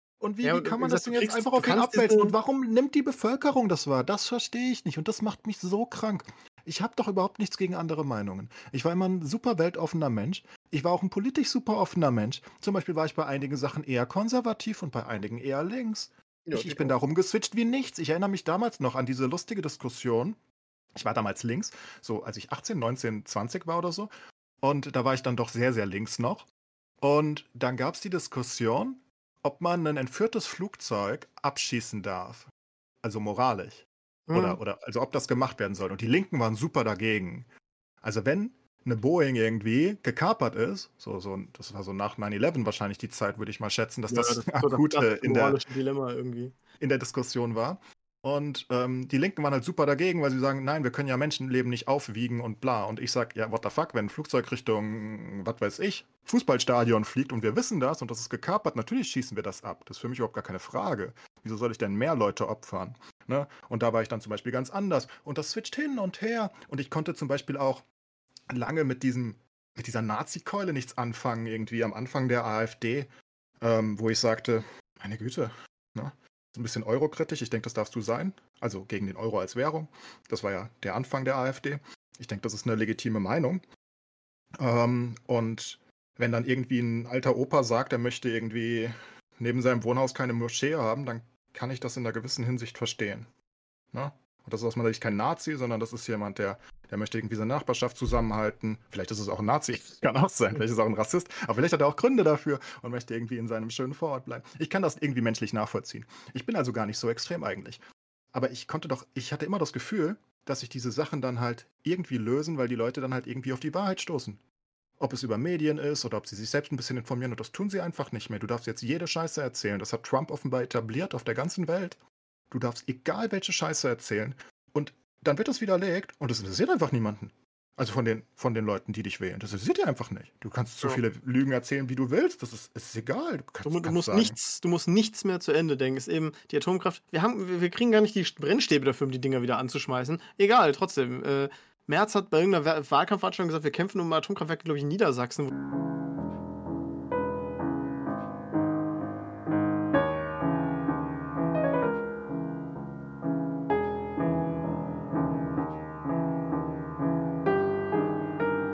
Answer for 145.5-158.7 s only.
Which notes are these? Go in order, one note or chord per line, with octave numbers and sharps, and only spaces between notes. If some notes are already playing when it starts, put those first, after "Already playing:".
Already playing: C#2 C#3
C#3 E3
E1
E2 C#3
E1 B4
E2 C#3
G#1
G#2 D#3
G#1
G#2 D#3
D#2 C#5
C#3 E3
D#2
C#3 E3
D#5
C#5
B4
C#2 A#4
C#3 E3
C#2
C#3 E3
E1 G#4
D#2 C#3 E3
E1
D#2 C#3 E3
D#2
C#3 E3
D#2
C#3 E3
G1 G4
G2 D#3 G#4
G1 A#4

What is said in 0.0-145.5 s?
Und wie, ja, wie kann man das denn jetzt einfach auf ihn abwälzen? Und warum nimmt die Bevölkerung das wahr? Das verstehe ich nicht. Und das macht mich so krank. Ich habe doch überhaupt nichts gegen andere Meinungen. Ich war immer ein super weltoffener Mensch. Ich war auch ein politisch super offener Mensch. Zum Beispiel war ich bei einigen Sachen eher konservativ und bei einigen eher links. Ja, ich, ich bin da rumgeswitcht wie nichts. Ich erinnere mich damals noch an diese lustige Diskussion. Ich war damals links, so als ich 18, 19, 20 war oder so. Und da war ich dann doch sehr, sehr links noch. Und dann gab es die Diskussion, ob man ein entführtes Flugzeug abschießen darf. Also moralisch. Mhm. Oder, oder, also ob das gemacht werden soll. Und die Linken waren super dagegen. Also wenn eine Boeing irgendwie gekapert ist, so, so, das war so nach 9-11 wahrscheinlich die Zeit, würde ich mal schätzen, dass ja, das, das akut in der, in der Diskussion war. Und ähm, die Linken waren halt super dagegen, weil sie sagen, nein, wir können ja Menschenleben nicht aufwiegen und bla. Und ich sag, ja, what the fuck, wenn ein Flugzeug Richtung, was weiß ich, Fußballstadion fliegt und wir wissen das und das ist gekapert, natürlich schießen wir das ab. Das ist für mich überhaupt gar keine Frage. Wieso soll ich denn mehr Leute opfern? Ne? Und da war ich dann zum Beispiel ganz anders. Und das switcht hin und her. Und ich konnte zum Beispiel auch lange mit diesem, mit dieser Nazi-Keule nichts anfangen, irgendwie am Anfang der AfD, ähm, wo ich sagte, meine Güte, ne? Ein bisschen eurokritisch. Ich denke, das darfst du sein. Also gegen den Euro als Währung. Das war ja der Anfang der AfD. Ich denke, das ist eine legitime Meinung. Ähm, und wenn dann irgendwie ein alter Opa sagt, er möchte irgendwie neben seinem Wohnhaus keine Moschee haben, dann kann ich das in einer gewissen Hinsicht verstehen. Ne? Und das ist aus meiner Sicht kein Nazi, sondern das ist jemand, der, der möchte irgendwie seine Nachbarschaft zusammenhalten. Vielleicht ist es auch ein Nazi, kann auch sein. Vielleicht ist es auch ein Rassist. Aber vielleicht hat er auch Gründe dafür und möchte irgendwie in seinem schönen Vorort bleiben. Ich kann das irgendwie menschlich nachvollziehen. Ich bin also gar nicht so extrem eigentlich. Aber ich konnte doch, ich hatte immer das Gefühl, dass sich diese Sachen dann halt irgendwie lösen, weil die Leute dann halt irgendwie auf die Wahrheit stoßen. Ob es über Medien ist oder ob sie sich selbst ein bisschen informieren und das tun sie einfach nicht mehr. Du darfst jetzt jede Scheiße erzählen. Das hat Trump offenbar etabliert auf der ganzen Welt. Du darfst egal welche Scheiße erzählen. Und dann wird das widerlegt und es interessiert einfach niemanden. Also von den, von den Leuten, die dich wählen. Das interessiert dir einfach nicht. Du kannst so ja. viele Lügen erzählen, wie du willst. Das ist, ist egal. Du, kannst, du, du musst nichts, du musst nichts mehr zu Ende denken. Es ist eben die Atomkraft. Wir haben, wir, wir, kriegen gar nicht die Brennstäbe dafür, um die Dinger wieder anzuschmeißen. Egal, trotzdem. Äh, Merz hat bei irgendeiner Wahlkampfveranstaltung gesagt, wir kämpfen um Atomkraftwerke, glaube ich, in Niedersachsen, wo